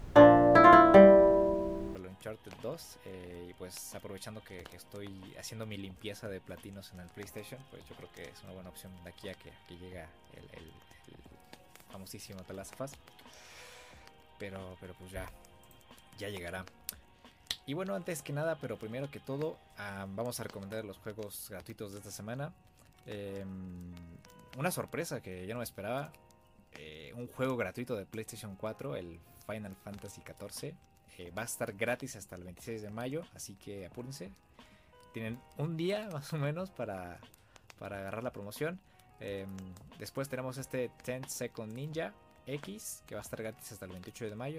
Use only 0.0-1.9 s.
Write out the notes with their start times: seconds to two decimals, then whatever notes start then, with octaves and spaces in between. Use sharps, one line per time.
0.16 A#2 F3 D4
0.55 E4
0.64 F4
0.73 E4
0.94 G3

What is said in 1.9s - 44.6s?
el Uncharted 2 eh, y pues aprovechando que, estoy haciendo mi limpieza de platinos en el PlayStation, pues yo creo que es una buena opción de aquí a que, que llega el, el, famosísimo The Last of Us. Pero, pero pues ya, ya llegará. Y bueno, antes que nada, pero primero que todo, vamos a recomendar los juegos gratuitos de esta semana. Em, una sorpresa que yo no esperaba. Eh, un juego gratuito de PlayStation 4, el Final Fantasy XIV. Eh, va a estar gratis hasta el 26 de mayo, así que apúrense. Tienen un día más o menos para, para agarrar la promoción. Em, después tenemos este 10 Second Ninja, X, que va a estar gratis hasta el 28 de mayo.